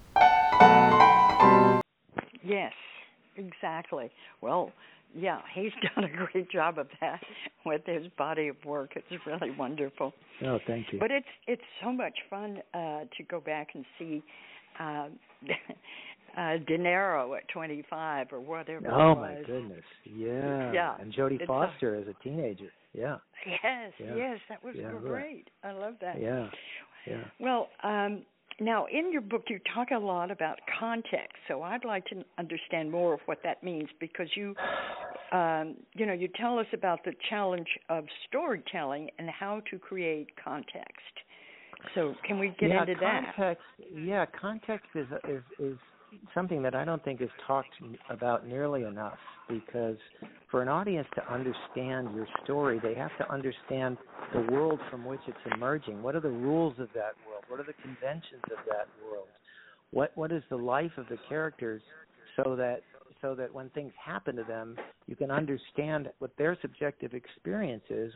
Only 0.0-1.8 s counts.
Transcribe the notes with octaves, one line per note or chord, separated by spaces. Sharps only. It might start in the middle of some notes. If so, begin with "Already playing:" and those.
G5
F#5 A5
B5
B2 F#3 A3 F#5 A5
C6
G5 B5
B5
B2 G3 C4 A5 C6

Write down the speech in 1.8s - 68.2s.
Yes, exactly. Well, yeah, he's done a great job of that with his body of work. It's really wonderful. Oh, thank you. But it's it's so much fun uh, to go back and see uh, uh, De Niro at 25 or whatever. Oh my goodness, yeah. Yeah. And Jodie It's a- Foster as a teenager. Yeah. Yes, Yeah. yes, that was Yeah, great. I love that. Yeah. Yeah. Well, um, now in your book you talk a lot about context, so I'd like to understand more of what that means because you, um, you know, you tell us about the challenge of storytelling and how to create context. So can we get yeah, into that? context, Yeah, context is is is something that I don't think is talked about nearly enough because for an audience to understand your story, they have to understand the world from which it's emerging. What are the rules of that world? What are the conventions of that world? What what is the life of the characters so that so that when things happen to them, you can understand what their subjective experience is,